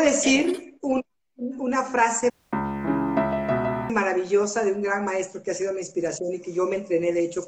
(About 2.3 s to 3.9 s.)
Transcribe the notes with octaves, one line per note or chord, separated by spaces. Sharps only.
C#2
C#3 E3
C#2 E5
E5
B2 E5
E5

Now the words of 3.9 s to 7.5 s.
maravillosa de un gran maestro que ha sido mi inspiración y que yo me entrené, de hecho,